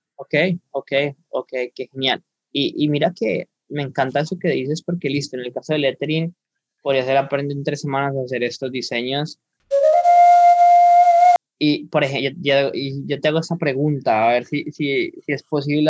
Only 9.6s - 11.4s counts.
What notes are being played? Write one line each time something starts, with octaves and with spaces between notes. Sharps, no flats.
C#5
D#5
F5
F5
F5